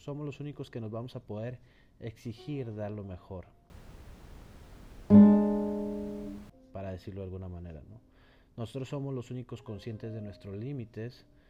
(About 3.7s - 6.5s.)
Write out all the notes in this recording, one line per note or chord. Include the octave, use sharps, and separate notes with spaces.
G#3 D4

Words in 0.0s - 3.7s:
Somos los únicos que nos vamos a poder exigir dar lo mejor,